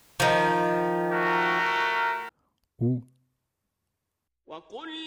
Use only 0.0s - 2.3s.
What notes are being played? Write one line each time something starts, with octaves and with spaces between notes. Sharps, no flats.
D#3 F3
A3 F#4 A#4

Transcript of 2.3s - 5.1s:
Ou وقل